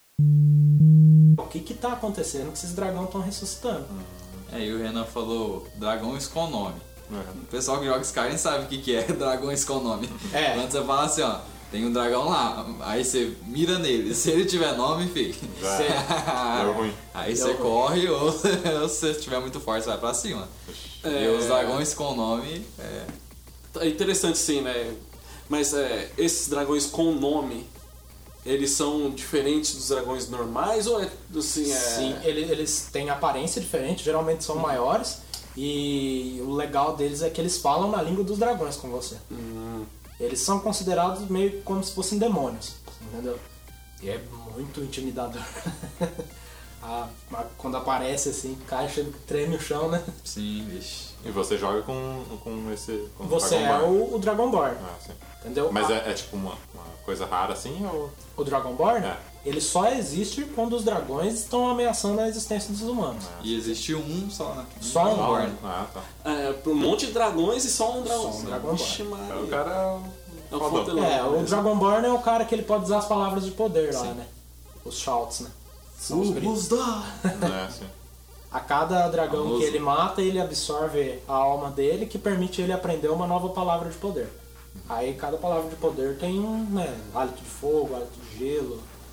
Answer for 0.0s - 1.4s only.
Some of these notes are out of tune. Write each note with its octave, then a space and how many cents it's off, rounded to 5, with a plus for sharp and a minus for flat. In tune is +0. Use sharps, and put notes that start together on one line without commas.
D3 +10
D#3 +5